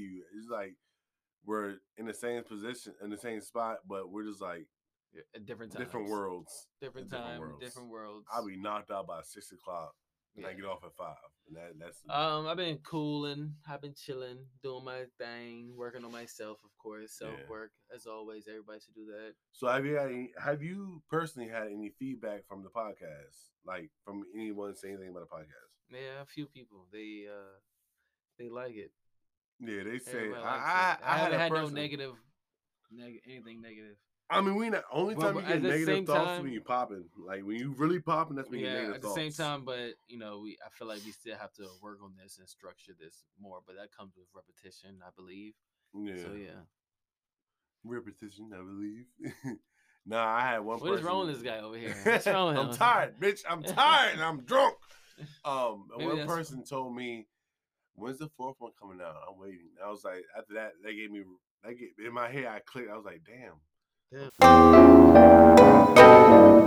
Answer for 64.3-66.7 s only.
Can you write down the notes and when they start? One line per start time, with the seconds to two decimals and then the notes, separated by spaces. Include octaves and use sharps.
64.42 E2 C4 G4
64.73 C#4 F4 E5
65.15 A#3 D5 G5
65.57 E2 G#2 C#3 B4
65.96 G2 B2 C4 A4 B4 D#5 C#7
66.28 G#1 G2 A#3 E4 D5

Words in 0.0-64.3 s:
you. It's like we're in the same position, in the same spot, but we're just like at different times. different worlds. Different different time. worlds. Different worlds. I'll be knocked out by six o'clock, and I get off at five. And that, that's Um, I've been cooling. I've been chilling, doing my thing, working on myself, of course. Self Yeah. work, as always. Everybody should do that. so. Have you had any, have you personally had any feedback from the podcast, like from anyone saying anything about the podcast? Yeah, a few people they uh they like it. Yeah, they say Everybody I, I. I, haven't a had no negative, neg- anything negative. I mean, we not only time you but get negative thoughts time- when you popping. Like when you really popping, that's when you get Yeah, negative at the thoughts. same time, but you know, we I feel like we still have to work on this and structure this more. But that comes with repetition, I believe. yeah, So yeah, repetition, I believe. nah, I had one. what is wrong with this guy over here? What's wrong with I'm tired, bitch. I'm tired and I'm drunk. Um, one person told me, "When's the fourth one coming out?" I'm waiting. I was like, after that, they gave me. They get in my head. I clicked. I was like, "Damn, Damn.